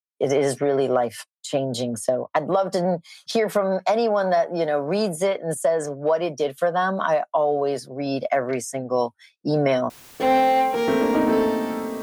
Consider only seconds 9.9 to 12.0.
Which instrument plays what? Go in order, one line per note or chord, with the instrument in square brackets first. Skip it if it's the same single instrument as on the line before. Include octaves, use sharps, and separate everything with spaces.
[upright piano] A3 [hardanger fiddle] C4
[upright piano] A#3 [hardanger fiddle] A#4
[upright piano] A3 C4
A#3 D4
C4 D#4
[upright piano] A3 C4 [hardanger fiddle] A4